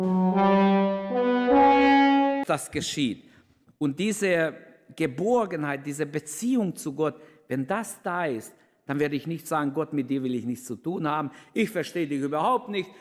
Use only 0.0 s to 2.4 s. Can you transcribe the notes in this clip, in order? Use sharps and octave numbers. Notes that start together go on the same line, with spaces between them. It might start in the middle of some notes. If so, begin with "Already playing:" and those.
Already playing: F#3
G3
B3
C#4